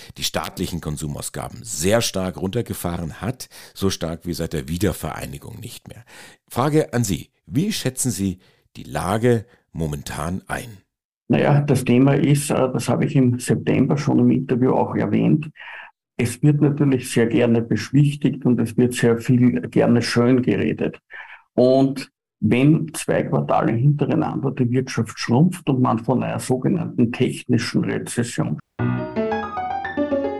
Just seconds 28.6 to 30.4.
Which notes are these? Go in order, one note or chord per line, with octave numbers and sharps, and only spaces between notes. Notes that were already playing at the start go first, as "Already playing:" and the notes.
B1
D#4
A3
G#5
D#6
F#5
G5
A6
D4
C#4
G#4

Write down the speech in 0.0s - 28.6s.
die staatlichen Konsumausgaben sehr stark runtergefahren hat, so stark wie seit der Wiedervereinigung nicht mehr. Frage an Sie, wie schätzen Sie die Lage momentan ein? Naja, das Thema ist, äh, das habe ich im September schon im Interview auch erwähnt, es wird natürlich sehr gerne beschwichtigt und es wird sehr viel gerne schön geredet. Und wenn zwei Quartale hintereinander die Wirtschaft schrumpft und man von einer sogenannten technischen Rezession